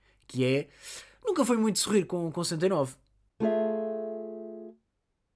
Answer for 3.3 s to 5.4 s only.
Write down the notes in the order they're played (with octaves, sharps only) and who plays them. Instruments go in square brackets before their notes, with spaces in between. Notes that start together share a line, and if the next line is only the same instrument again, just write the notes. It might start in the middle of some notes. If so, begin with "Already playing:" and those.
[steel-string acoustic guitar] A3 F4 G#4 E5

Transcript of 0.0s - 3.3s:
Que é. Nunca foi muito sorrir com, com 69.